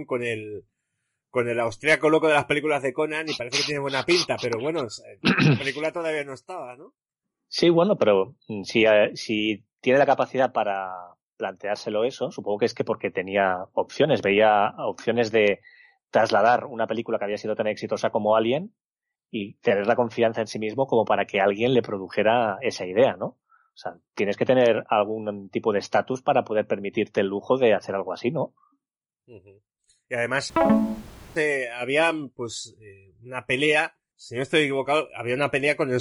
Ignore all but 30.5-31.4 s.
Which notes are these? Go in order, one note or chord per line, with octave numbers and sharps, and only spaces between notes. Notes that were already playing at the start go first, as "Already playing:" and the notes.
G#3 A3 C#4 E4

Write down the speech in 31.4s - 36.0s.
eh, había pues eh, una pelea, si no estoy equivocado, había una pelea con el